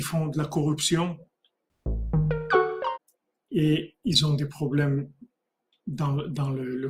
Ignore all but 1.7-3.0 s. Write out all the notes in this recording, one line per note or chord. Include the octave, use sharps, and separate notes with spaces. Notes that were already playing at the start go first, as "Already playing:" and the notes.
A1
G1 D#3
A#4
F#4 A4 F#5 C#6 D6 F#6
C5 A#5 C6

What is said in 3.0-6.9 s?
et ils ont des problèmes dans, le,